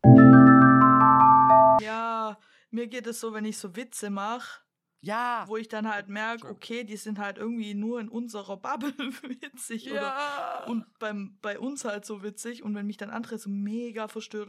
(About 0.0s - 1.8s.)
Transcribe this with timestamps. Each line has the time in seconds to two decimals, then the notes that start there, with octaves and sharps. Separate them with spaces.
0.04 C3 A3 E4 D5 G5
0.18 E6 A6
0.33 D6 G6
0.47 E6 A6
0.62 D6 G6
0.81 C6 E6
1.00 A5 D6
1.20 A5 D6
1.50 E5 A5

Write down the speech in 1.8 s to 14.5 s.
Ja, mir geht es so, wenn ich so Witze mache, Ja. wo ich dann halt merke, okay, die sind halt irgendwie nur in unserer Bubble witzig oder ja. und beim, bei uns halt so witzig und wenn mich dann andere so mega verstört